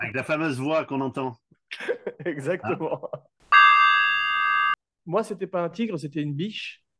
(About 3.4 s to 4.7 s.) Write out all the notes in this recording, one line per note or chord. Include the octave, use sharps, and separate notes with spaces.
D6 D#6 G6 G#6 C7 F7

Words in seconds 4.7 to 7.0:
Moi, c'était pas un tigre, c'était une biche.